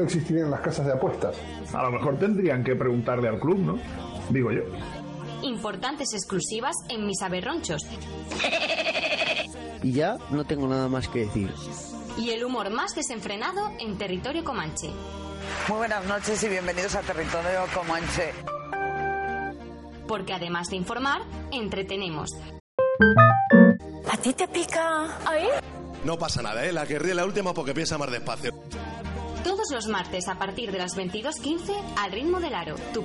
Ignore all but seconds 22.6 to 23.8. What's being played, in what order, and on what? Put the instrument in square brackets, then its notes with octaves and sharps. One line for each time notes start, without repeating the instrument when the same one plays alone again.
[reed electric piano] C5
D#2 G#3 A4 G6
A#2 E5 D#6 A6
G5
F#3 A3 A#3 B4 C#5 A6